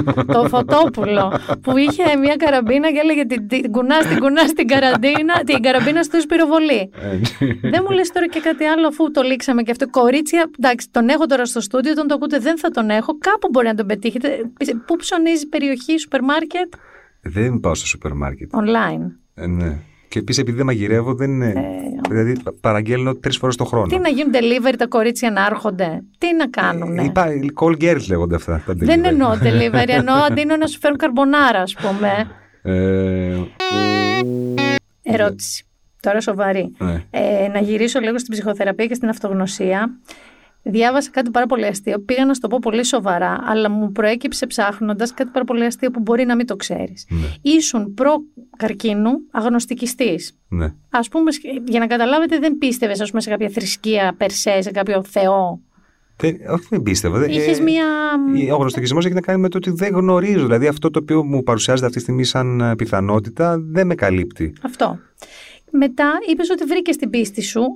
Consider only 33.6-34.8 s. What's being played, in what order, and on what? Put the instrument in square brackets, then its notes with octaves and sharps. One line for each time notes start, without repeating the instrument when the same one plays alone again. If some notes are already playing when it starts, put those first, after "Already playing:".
Already playing: [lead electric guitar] F#4
[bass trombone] G#2
B2
[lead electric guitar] C#4